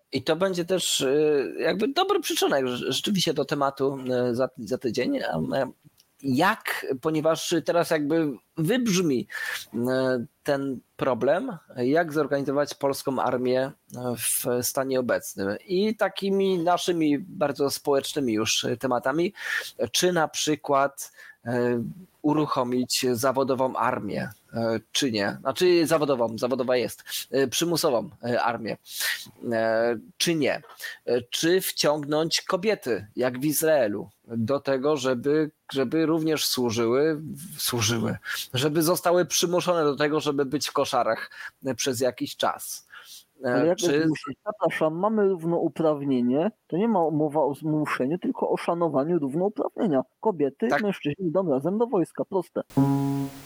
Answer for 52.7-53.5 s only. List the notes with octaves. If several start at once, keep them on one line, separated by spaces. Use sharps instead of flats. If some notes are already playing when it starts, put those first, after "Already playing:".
C#3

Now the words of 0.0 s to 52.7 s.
I to będzie też y, jakby dobry przyczynek rzeczywiście do tematu y, za, za tydzień. Jak, ponieważ teraz jakby wybrzmi y, ten problem, jak zorganizować polską armię w stanie obecnym. I takimi naszymi bardzo społecznymi już tematami, czy na przykład uruchomić zawodową armię, e, czy nie? Znaczy zawodową, zawodowa jest, e, przymusową e, armię, czy nie? Czy wciągnąć kobiety, jak w Izraelu, do tego, żeby, żeby również służyły, służyły, żeby zostały przymuszone do tego, żeby być w koszarach przez jakiś czas. Ale jak czy... Przepraszam, mamy równouprawnienie, to nie ma mowa o zmuszeniu, tylko o szanowaniu równouprawnienia. Kobiety tak. mężczyźni idą razem do wojska, proste.